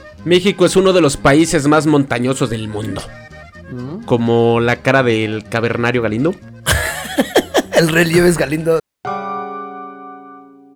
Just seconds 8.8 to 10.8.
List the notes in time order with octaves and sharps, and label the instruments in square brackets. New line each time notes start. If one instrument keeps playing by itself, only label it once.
[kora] C#3 G3 [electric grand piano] F#5 D6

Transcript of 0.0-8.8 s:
México es uno de los países más montañosos del mundo. Como la cara del cavernario Galindo. El relieve es Galindo.